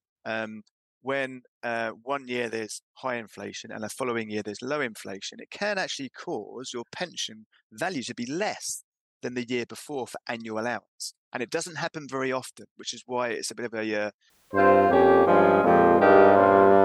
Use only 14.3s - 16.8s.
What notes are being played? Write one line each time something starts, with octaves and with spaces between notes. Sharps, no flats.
G2 G3 C4 F4 C5
F2 A#3 C#4 G4
G2 F3 G#3 C#4 F4 G#4
F2 A#2 F3 G#3 C4 G4
G2 G#3 D#4 G4 A#4
A#2 G3 C#4 F4 C5